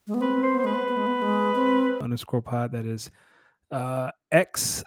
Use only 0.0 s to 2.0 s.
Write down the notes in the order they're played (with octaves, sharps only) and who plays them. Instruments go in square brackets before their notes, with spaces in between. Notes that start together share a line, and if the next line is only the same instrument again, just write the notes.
[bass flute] G#3
B3
[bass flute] C4 [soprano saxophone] B4
[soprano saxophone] C5
[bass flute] B3
[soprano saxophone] C5
[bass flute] G#3 [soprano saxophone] B4
[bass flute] B3
B3
G#3
B3
G#3
C4